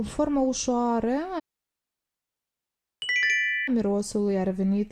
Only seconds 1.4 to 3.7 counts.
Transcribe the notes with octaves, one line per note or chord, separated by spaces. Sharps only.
F#7
B6
D7
A6
D7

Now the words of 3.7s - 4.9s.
mirosului a revenit